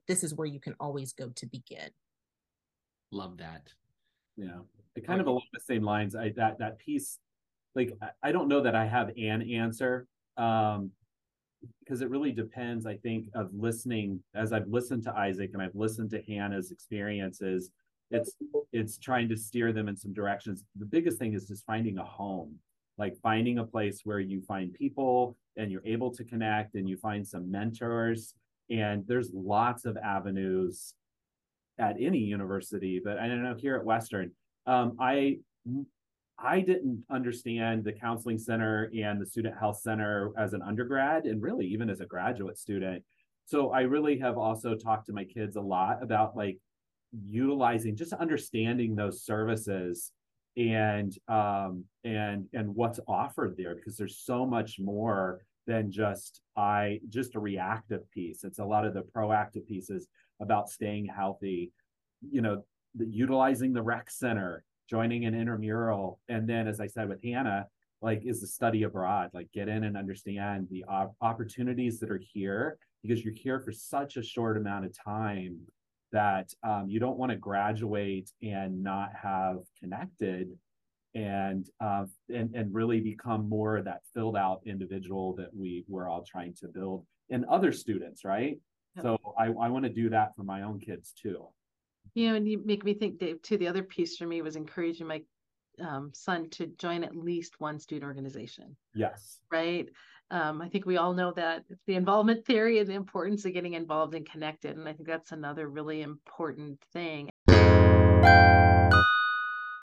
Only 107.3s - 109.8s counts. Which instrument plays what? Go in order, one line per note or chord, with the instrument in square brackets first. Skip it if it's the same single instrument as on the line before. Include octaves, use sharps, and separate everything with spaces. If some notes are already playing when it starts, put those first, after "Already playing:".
[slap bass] F2 G#2
[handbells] F5 G5 G6
D#6 F#6